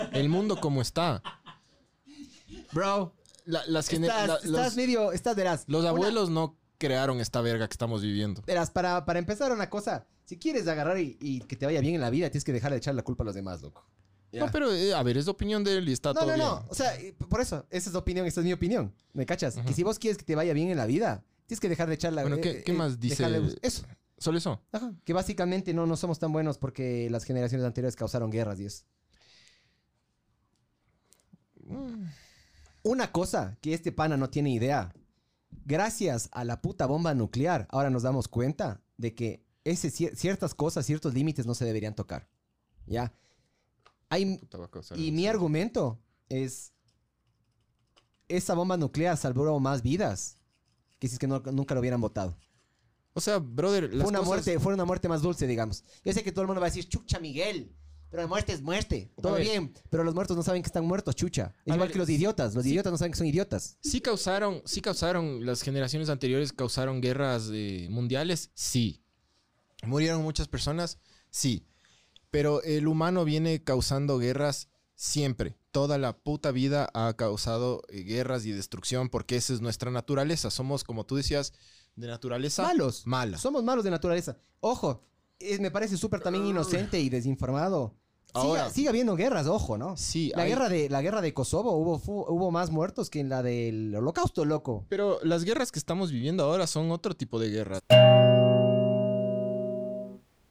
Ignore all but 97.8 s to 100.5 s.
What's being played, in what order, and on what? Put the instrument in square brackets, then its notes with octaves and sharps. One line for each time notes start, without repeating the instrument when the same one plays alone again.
[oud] B2 G3 [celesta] D#5 F7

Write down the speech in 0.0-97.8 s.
El mundo como está. Bro, La- las gener- estás, la- estás los, medio, estás verás. los Una- abuelos no crearon esta verga que estamos viviendo. Verás, para, para empezar una cosa, si quieres agarrar y, y que te vaya bien en la vida, tienes que dejar de echar la culpa a los demás, loco. Ya. No, pero eh, a ver, es opinión de él y está No, todo no, bien. no. O sea, eh, por eso, esa es tu opinión, esa es mi opinión. ¿Me cachas? Que si vos quieres que te vaya bien en la vida, tienes que dejar de echar la Bueno, ¿qué, eh, qué más dice? dejar de- Eso. Solo eso. Ajá. Que básicamente no, no somos tan buenos porque las generaciones anteriores causaron guerras y eso. Una cosa que este pana no tiene idea. Gracias a la puta bomba nuclear, ahora nos damos cuenta de que ese, cier- ciertas cosas, ciertos límites no se deberían tocar. ¿Ya? Hay, y mi argumento es, esa bomba nuclear salvó más vidas que si es que no- nunca lo hubieran votado. O sea, brother, las Fue una, cosas- muerte, fue una muerte más dulce, digamos. Yo sé que todo el mundo va a decir, chucha, Miguel. Pero la muerte es muerte. Todo bien. Pero los muertos no saben que están muertos, chucha. Es A igual ver, que los idiotas. Los sí. idiotas no saben que son idiotas. Sí causaron, sí causaron, las generaciones anteriores causaron guerras eh, mundiales, sí. Murieron muchas personas, sí. Pero el humano viene causando guerras siempre. Toda la puta vida ha causado eh, guerras y destrucción porque esa es nuestra naturaleza. Somos, como tú decías, de naturaleza Malos. mala. Somos malos de naturaleza. Ojo, me parece súper también inocente y desinformado Ahora- sigue, sigue habiendo guerras, ojo, ¿no? Sí, La, hay- guerra de, la guerra de Kosovo hubo, fu- hubo más muertos que en la del holocausto, loco. Pero las guerras que estamos viviendo ahora son otro tipo de guerras.